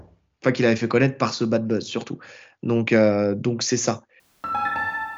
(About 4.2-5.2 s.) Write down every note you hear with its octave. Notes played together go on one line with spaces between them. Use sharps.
E6
G#5
A6
A5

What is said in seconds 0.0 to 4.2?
Enfin, qu'il avait fait connaître par ce bad buzz, surtout. Donc, euh, donc c'est ça.